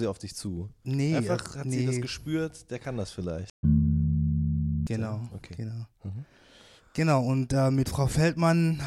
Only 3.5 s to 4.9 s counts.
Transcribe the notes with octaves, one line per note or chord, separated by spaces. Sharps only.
E2 D#3 A3